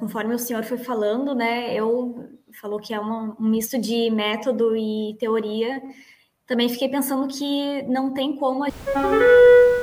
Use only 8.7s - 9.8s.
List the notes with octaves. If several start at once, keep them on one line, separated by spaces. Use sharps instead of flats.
C#5
C#4
G4
A4
B4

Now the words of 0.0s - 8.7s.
conforme o senhor foi falando, né, eu falou que é uma, um misto de método e teoria. Também fiquei pensando que não tem como a